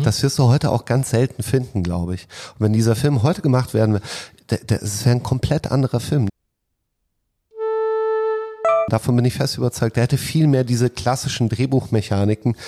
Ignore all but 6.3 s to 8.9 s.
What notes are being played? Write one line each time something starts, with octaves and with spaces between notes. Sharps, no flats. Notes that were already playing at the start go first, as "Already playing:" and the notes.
A4
E5 D6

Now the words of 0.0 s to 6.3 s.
Das wirst du heute auch ganz selten finden, glaube ich. Und wenn dieser Film heute gemacht werden es wäre ein komplett anderer Film.